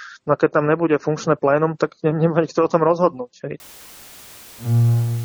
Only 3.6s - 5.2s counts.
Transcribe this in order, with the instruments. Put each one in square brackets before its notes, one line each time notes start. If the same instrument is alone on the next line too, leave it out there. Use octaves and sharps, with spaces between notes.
[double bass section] A#2